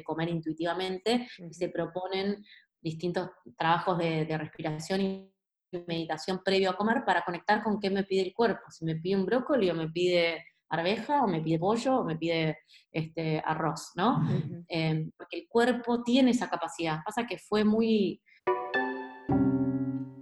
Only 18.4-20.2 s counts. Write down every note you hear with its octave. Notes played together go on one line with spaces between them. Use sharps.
F#4 B4 D5
C4 G4 A5
A#1 F2 C3 G3 C#4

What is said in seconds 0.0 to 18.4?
comer intuitivamente, y se proponen distintos trabajos de, de respiración y meditación previo a comer para conectar con qué me pide el cuerpo. Si me pide un brócoli o me pide arveja o me pide pollo o me pide este, arroz, ¿no? Em, porque el cuerpo tiene esa capacidad. Pasa que fue muy